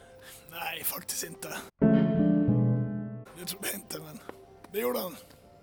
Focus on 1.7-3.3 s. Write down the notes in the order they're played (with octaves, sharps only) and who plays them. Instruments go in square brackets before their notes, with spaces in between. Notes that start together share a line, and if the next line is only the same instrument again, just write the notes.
[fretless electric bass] D3 F3 G#3 C#4 [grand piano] A3
[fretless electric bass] F3 G#3 D4
B2 G#3 D4